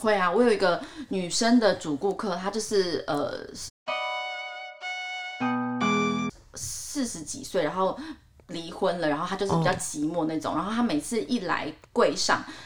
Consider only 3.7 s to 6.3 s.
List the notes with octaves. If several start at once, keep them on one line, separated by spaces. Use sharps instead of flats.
D5 D#5 F#5 B5
F#5
B2 G5 D#6
E2 G#3 F#5 D6